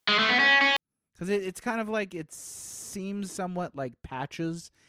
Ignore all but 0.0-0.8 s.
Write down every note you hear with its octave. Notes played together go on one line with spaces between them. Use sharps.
G#3
A3
B3
C#4
C#4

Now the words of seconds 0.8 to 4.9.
Because it, it's kind of like it seems somewhat like patches